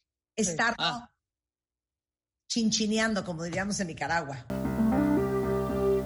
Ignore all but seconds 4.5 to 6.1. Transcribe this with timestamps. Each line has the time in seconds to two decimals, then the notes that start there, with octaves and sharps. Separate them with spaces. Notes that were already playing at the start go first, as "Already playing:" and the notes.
Already playing: C2
4.65 C2
4.78 A3
4.92 C2 C4
4.98 D4
5.17 C2 G4
5.43 C2
5.69 C2